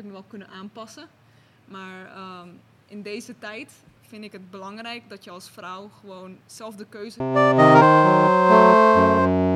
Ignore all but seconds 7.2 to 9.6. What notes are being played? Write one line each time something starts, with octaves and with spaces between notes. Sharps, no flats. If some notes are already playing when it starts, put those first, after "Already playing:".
Already playing: C3
D5
D#3 D#5
A#4
C5
F#3
A3
F#2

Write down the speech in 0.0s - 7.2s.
ik me wel kunnen aanpassen. Maar ehm, in deze tijd vind ik het belangrijk dat je als vrouw gewoon zelf de keuze